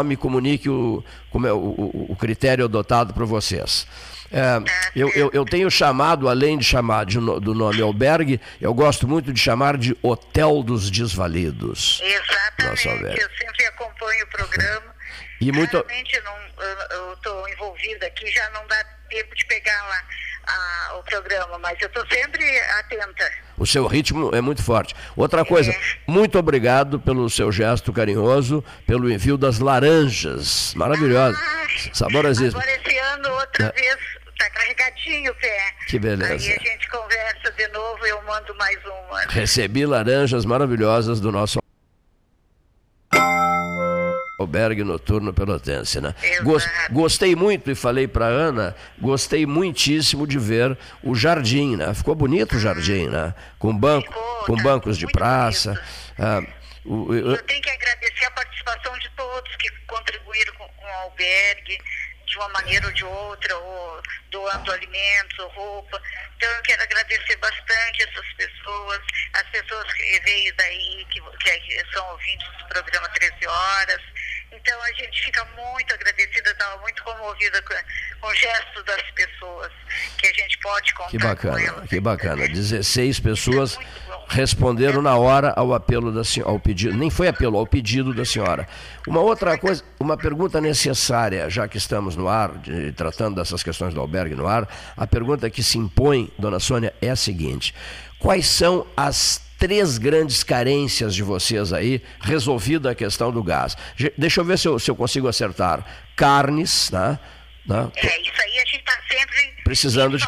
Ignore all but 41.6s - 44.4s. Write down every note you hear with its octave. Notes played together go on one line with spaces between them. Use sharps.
F2 F#4 G5 C6 E6 C7
C5